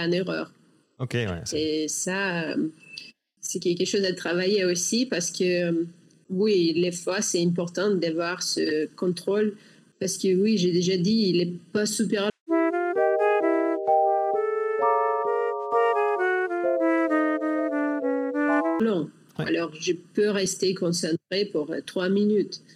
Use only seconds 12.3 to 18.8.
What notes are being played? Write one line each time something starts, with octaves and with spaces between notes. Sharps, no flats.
E4 G4
F4
G4 A#4 D#5 G5
G#4
E4 G4
A#4 D#5 G5
G4
G#4 A4
C#5 F5 A#5 D6
G#4 A#4
A#4 C#5 F5 A#5 D6
G#4
F#4 A4
F4
C5 E5
E4
D#4 A4
D#4
C5 E5
D4
C#4 B4
D4
E5 G#5 C6
E4